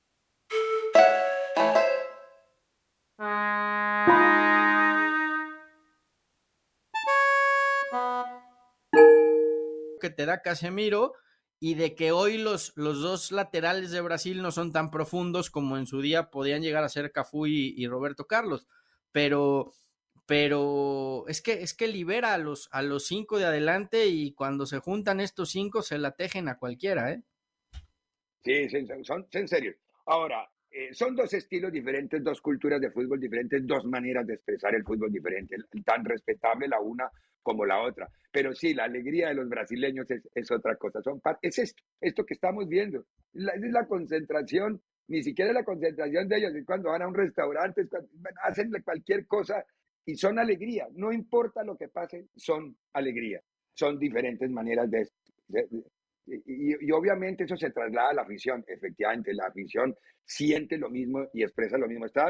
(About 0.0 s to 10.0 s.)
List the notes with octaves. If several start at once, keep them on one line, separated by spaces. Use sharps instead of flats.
A4
C#5 E5 F#5
E3 A3 C#5
C5 E5
G#3
D#4 F4 B5
A5
C#5
B3
D#4 A#4 G#5